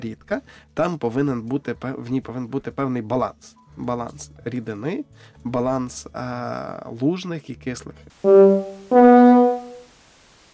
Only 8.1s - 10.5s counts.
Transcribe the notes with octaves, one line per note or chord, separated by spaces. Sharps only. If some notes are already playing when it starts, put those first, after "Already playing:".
G3
B3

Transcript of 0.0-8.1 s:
рідка, там повинен бути в ній повинен бути певний баланс. Баланс рідини, баланс е, лужних і кислих